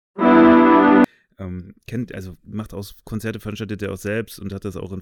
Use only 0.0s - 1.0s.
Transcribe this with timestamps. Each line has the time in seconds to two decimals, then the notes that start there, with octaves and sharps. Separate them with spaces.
0.20 G3 B3 D4 E4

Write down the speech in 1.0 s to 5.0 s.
ähm, kennt, also macht aus Konzerte, veranstaltet er auch selbst und hat das auch in